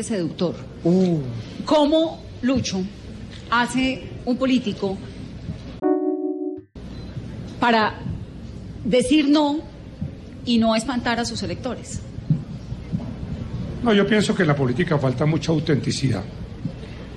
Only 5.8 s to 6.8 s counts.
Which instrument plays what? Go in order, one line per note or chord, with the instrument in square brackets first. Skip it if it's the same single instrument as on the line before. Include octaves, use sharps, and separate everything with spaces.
[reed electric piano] D4 D#4 F#4